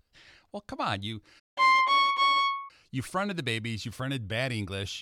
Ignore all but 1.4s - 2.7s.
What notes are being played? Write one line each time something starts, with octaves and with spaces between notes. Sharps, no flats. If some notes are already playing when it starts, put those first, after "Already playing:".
C6
C#6
C#6